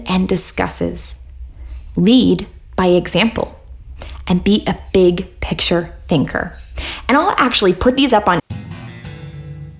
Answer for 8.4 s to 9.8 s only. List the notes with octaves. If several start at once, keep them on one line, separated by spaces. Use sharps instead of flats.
G2 B2 E3 G#3
G#1 E2 A#2
A#2
G1 C#2 D3 E3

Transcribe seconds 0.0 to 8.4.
and discusses, lead by example, and be a big picture thinker. And I'll actually put these up on